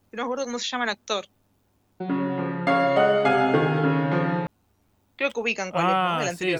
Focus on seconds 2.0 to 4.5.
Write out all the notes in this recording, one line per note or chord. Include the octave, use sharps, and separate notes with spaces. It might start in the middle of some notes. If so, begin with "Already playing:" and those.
Already playing: F#3
C#3
F3
C#3 C#5 F5
G#3 D#5 F#5
C3 F5 G#5
D#3
C#3
F3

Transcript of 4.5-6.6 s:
Creo que ubican cuál ah, es, El anterior.